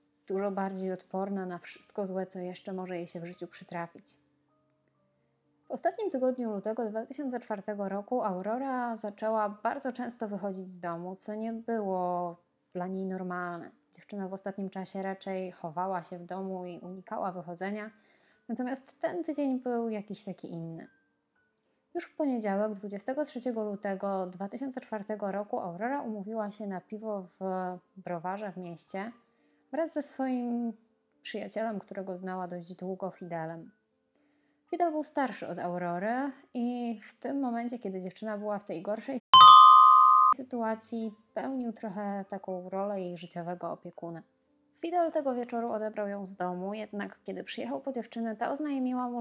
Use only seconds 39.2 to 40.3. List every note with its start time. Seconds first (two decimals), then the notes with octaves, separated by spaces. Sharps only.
39.34 C6
39.41 D#6
39.48 D6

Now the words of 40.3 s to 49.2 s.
sytuacji, pełnił trochę taką rolę jej życiowego opiekuna. Fidel tego wieczoru odebrał ją z domu, jednak kiedy przyjechał po dziewczynę, ta oznajmiła mu,